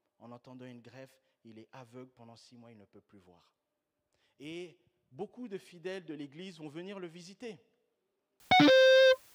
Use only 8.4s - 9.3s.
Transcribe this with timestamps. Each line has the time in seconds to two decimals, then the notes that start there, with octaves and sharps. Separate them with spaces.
8.52 F#5
8.60 D4
8.68 C5